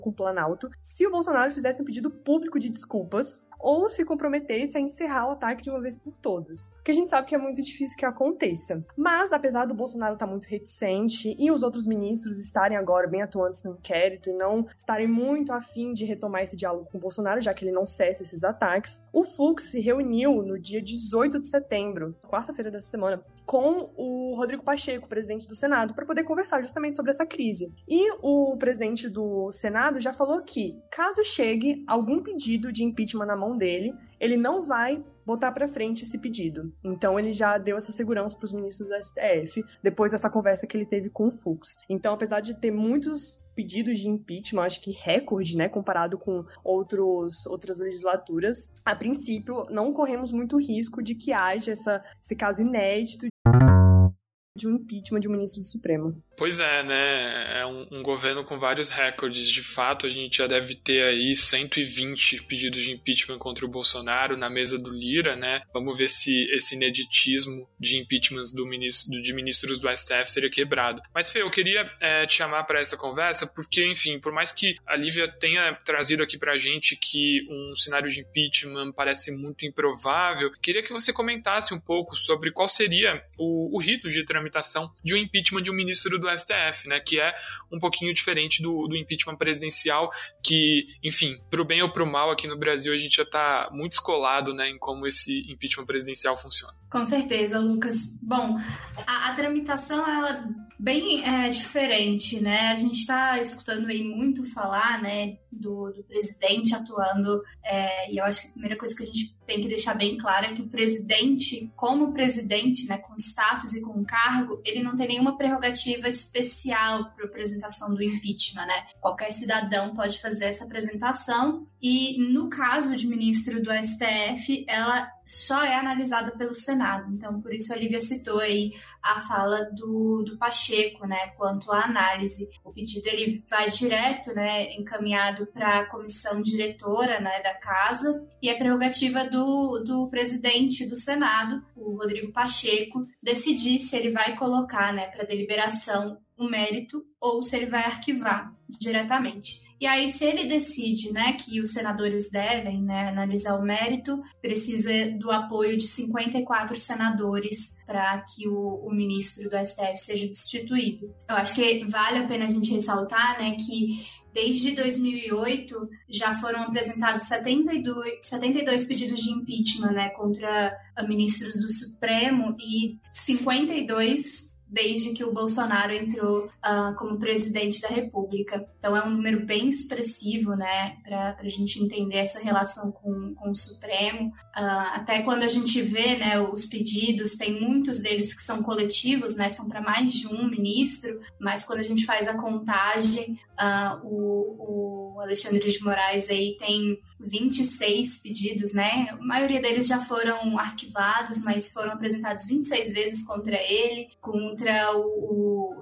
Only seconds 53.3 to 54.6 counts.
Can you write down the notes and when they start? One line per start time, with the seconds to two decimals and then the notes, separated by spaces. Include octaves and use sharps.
53.46 A#2
53.53 B2
53.60 C3
53.68 F#2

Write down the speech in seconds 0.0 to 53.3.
com o Planalto se o Bolsonaro fizesse um pedido público de desculpas ou se comprometesse a encerrar o ataque de uma vez por todas. Porque a gente sabe que é muito difícil que aconteça. Mas, apesar do Bolsonaro estar muito reticente e os outros ministros estarem agora bem atuantes no inquérito e não estarem muito afim de retomar esse diálogo com o Bolsonaro, já que ele não cessa esses ataques, o Fux se reuniu no dia 18 de setembro, quarta-feira dessa semana, com o Rodrigo Pacheco, presidente do Senado, para poder conversar justamente sobre essa crise. E o presidente do Senado já falou que, caso chegue algum pedido de impeachment na mão dele, ele não vai botar para frente esse pedido. Então ele já deu essa segurança para os ministros do STF depois dessa conversa que ele teve com o Fux. Então, apesar de ter muitos pedidos de impeachment, acho que recorde, né, comparado com outros, outras legislaturas, a princípio não corremos muito risco de que haja essa, esse caso inédito